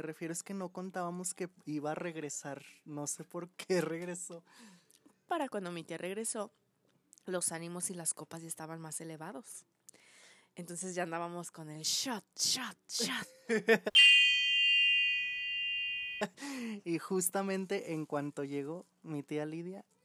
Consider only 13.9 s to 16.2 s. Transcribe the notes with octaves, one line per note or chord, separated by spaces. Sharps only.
B6 D#7 F7 G7